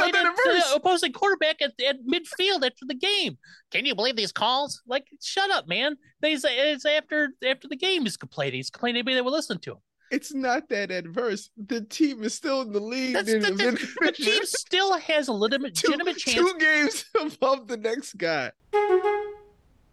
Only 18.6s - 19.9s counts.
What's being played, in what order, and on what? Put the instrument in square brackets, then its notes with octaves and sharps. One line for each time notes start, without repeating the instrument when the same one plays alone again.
[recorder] G#4
F#4
G#4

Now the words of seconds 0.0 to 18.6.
not complaining to the opposing quarterback at, at midfield after the game. Can you believe these calls? Like, shut up, man. They say it's after after the game he's complaining. He's complaining anybody that will listen to him. It's not that adverse. The team is still in the league. The, the the, team still has a legitimate, two, legitimate chance. two games above the next guy.